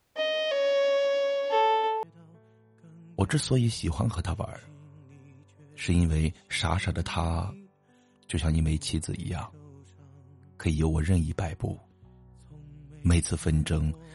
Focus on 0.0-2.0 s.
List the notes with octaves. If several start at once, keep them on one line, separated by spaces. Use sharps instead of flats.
D#5
C#5
A4